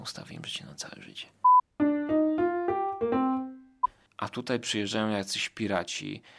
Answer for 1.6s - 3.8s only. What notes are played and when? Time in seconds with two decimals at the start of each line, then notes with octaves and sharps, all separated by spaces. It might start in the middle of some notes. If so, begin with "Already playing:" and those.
1.80 D4
2.09 D#4
2.38 F4
2.68 G4
3.01 A#3
3.12 C4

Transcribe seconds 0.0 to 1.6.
ustawi im życie na całe życie.